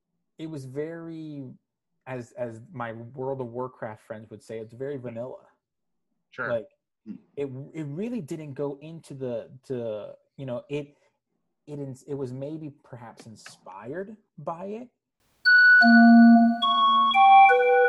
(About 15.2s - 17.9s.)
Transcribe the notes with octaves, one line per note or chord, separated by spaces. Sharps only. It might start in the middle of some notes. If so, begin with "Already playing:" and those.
F#6
A#3
C#6
G5
B4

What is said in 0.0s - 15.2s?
it was very as as my world of warcraft friends would say it's very vanilla. Sure. Like it it really didn't go into the to you know it it it was maybe perhaps inspired by it